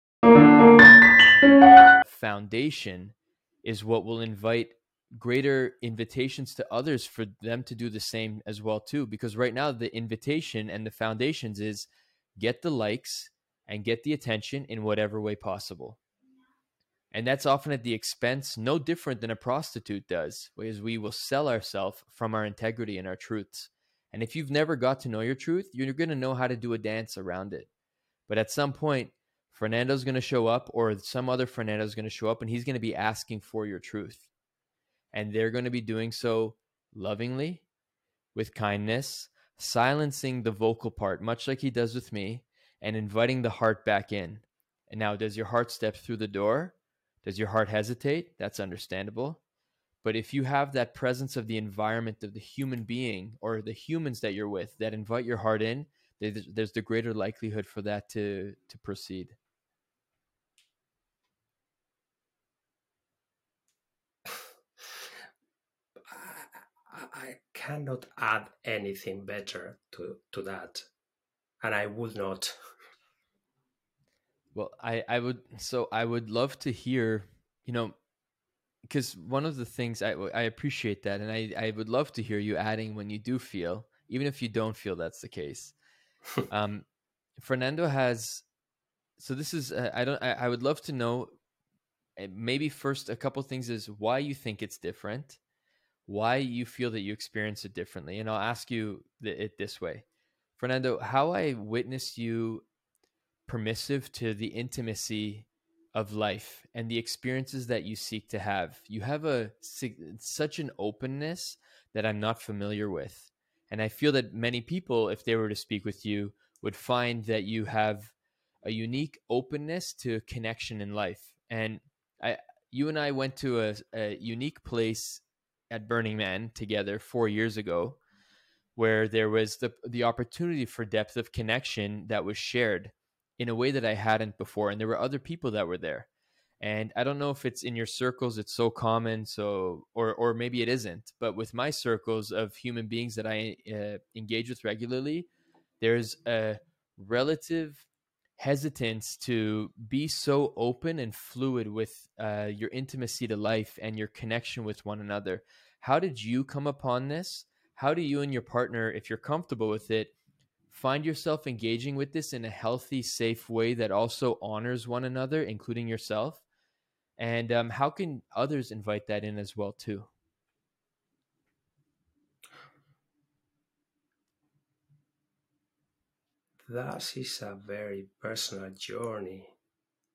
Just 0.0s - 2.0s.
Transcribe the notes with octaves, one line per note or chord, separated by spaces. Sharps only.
A#3
D3
A#3
A6
B6
F#7
C#4
F#5
F#6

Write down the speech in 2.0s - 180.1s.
foundation is what will invite greater invitations to others for them to do the same as well too because right now the invitation and the foundations is get the likes and get the attention in whatever way possible. And that's often at the expense no different than a prostitute does because we will sell ourselves from our integrity and our truths. And if you've never got to know your truth you're going to know how to do a dance around it. But at some point fernando's going to show up or some other fernando's going to show up and he's going to be asking for your truth and they're going to be doing so lovingly, with kindness, silencing the vocal part, much like he does with me, and inviting the heart back in. And now, does your heart step through the door? Does your heart hesitate? That's understandable. But if you have that presence of the environment of the human being or the humans that you're with that invite your heart in, there's the greater likelihood for that to, to proceed. I cannot add anything better to, to that. And I would not. Well, I, I would, so I would love to hear, you know, because one of the things I, I appreciate that, and I, I would love to hear you adding when you do feel, even if you don't feel that's the case. um, Fernando has, so this is, uh, I don't, I, I would love to know, uh, maybe first a couple things is why you think it's different why you feel that you experience it differently. And I'll ask you it this way Fernando, how I witnessed you permissive to the intimacy of life and the experiences that you seek to have. You have a such an openness that I'm not familiar with. And I feel that many people, if they were to speak with you, would find that you have a unique openness to connection in life. And I, you and I went to a, a unique place at Burning Man together four years ago, where there was the the opportunity for depth of connection that was shared in a way that I hadn't before, and there were other people that were there. And I don't know if it's in your circles, it's so common, so or or maybe it isn't. But with my circles of human beings that I uh, engage with regularly, there's a relative hesitance to be so open and fluid with uh, your intimacy to life and your connection with one another. How did you come upon this? How do you and your partner, if you're comfortable with it, find yourself engaging with this in a healthy, safe way that also honors one another, including yourself? And um, how can others invite that in as well too? That is a very personal journey